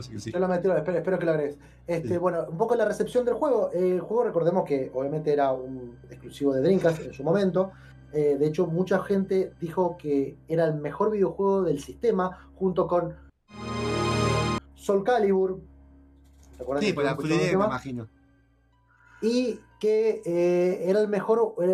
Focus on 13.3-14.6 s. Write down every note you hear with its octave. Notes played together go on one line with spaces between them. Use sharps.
D#2 A#2 G#3 C6 D#6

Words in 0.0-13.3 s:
Así que sí. Yo lo metí, espero, espero que lo agregues. Este, Sí. Bueno, un poco la recepción del juego. Eh, el juego, recordemos que obviamente era un exclusivo de Dreamcast en su momento. Eh, de hecho, mucha gente dijo que era el mejor videojuego del sistema, junto con